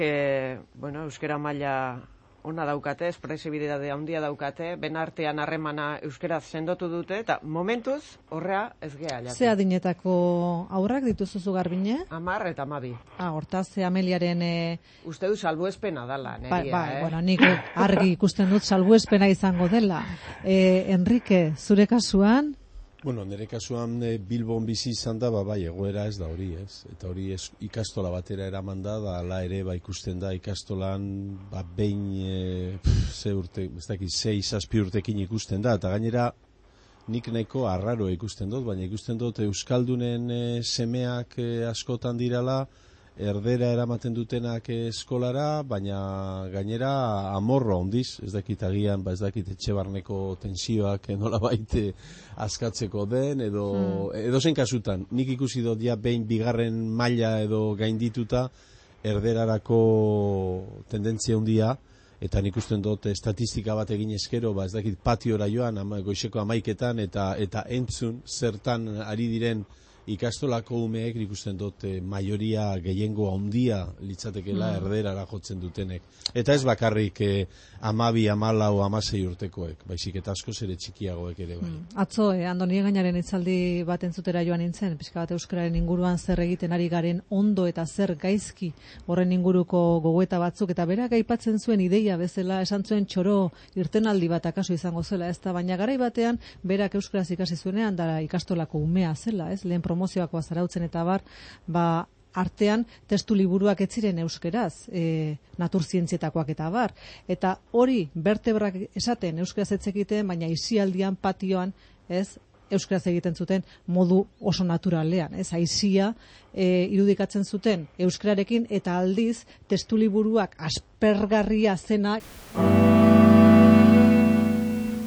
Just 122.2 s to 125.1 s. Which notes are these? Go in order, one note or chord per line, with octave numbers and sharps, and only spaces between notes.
G2 E3 A3 B3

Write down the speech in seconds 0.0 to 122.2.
e, bueno, euskera maila ona daukate, espresibidea handia daukate, ben artean harremana euskeraz sendotu dute, eta momentuz horrea ez gea jatu. Ze adinetako aurrak dituzuzu garbine? Amar eta amabi. Ah, hortaz, ze ameliaren... E... Uste du salbuespena dala, neria, ba, ba, eh? Bueno, nik argi ikusten dut salbuespena izango dela. E, Enrique, zure kasuan, Bueno, nire kasuan e, Bilbon bizi izan da, ba, bai, egoera ez da hori, ez? Eta hori ez, ikastola batera eraman da, da, ala ere, ba, ikusten da, ikastolan, ba, behin, e, ze urte, ez dakit, ze izazpi urtekin ikusten da, eta gainera, nik neko arraro ikusten dut, baina ikusten dut Euskaldunen e, semeak e, askotan dirala, erdera eramaten dutenak eskolara, baina gainera amorro ondiz, ez dakit agian, ba ez dakit etxe barneko tensioak nola baite askatzeko den, edo, hmm. edo zen kasutan, nik ikusi dut ja behin bigarren maila edo gaindituta erderarako tendentzia handia, eta nik usten dut estatistika bat egin eskero, ba ez dakit patiora joan, ama, goizeko amaiketan, eta, eta entzun zertan ari diren ikastolako umeek ikusten dut eh, maioria gehiengo handia litzatekela mm. erderara jotzen dutenek. Eta ez bakarrik eh, amabi, amalau, amasei urtekoek, baizik eta asko zere txikiagoek ere bai. Mm. Atzo, eh, Andoni gainaren itzaldi bat entzutera joan nintzen, pixka bat euskararen inguruan zer egiten ari garen ondo eta zer gaizki horren inguruko gogoeta batzuk, eta bera gaipatzen zuen ideia bezala, esan zuen txoro irtenaldi bat akaso izango zela, ez da, baina garai batean, berak euskaraz ikasi zuenean, dara ikastolako umea zela, ez, lehen promozioako azarautzen eta bar, ba, artean testu liburuak ez ziren euskeraz, e, naturzientzietakoak eta bar. Eta hori bertebrak esaten euskeraz ez egiten, baina isialdian, patioan, ez, euskaraz egiten zuten modu oso naturalean, ez aizia e, irudikatzen zuten euskararekin eta aldiz testu liburuak aspergarria zena